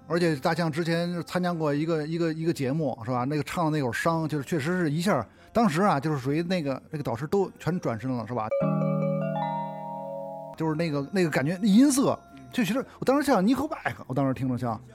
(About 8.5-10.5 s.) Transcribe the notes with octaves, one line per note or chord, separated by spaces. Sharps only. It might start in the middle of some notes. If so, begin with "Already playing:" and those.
C#5
D#3 G3 C#4 D#5
C#5
C#5
E5
G#5
A#5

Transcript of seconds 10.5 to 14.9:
就是那个那个感觉，那音色，就其实我当时像 Nick Back，，我当时听着像